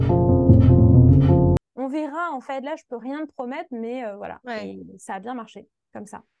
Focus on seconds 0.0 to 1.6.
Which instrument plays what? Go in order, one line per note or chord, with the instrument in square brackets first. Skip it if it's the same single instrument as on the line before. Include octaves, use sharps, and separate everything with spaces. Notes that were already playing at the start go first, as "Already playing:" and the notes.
Already playing: [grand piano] F#1 [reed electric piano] B2
[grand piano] F3
F2
[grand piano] F1 [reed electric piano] A2
[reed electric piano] B2 [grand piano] F3
[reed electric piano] A2
[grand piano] F2
[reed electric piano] B2
[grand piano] F#1 [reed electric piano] C#3
[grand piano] F3